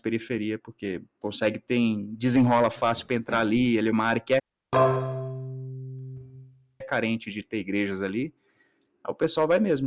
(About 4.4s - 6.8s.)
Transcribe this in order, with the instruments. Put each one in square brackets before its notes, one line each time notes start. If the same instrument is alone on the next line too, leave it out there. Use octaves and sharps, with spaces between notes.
[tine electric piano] C3 [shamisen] G4 C5 E5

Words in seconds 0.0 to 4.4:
periferia, porque consegue, tem, desenrola fácil para entrar ali, ele é uma área que é